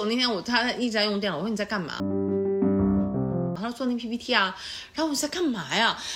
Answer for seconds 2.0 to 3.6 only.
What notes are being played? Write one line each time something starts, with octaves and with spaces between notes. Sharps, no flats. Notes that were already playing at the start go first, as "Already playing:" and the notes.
Already playing: G2
G3
G3
G3
G2
C2
C2
C3
F3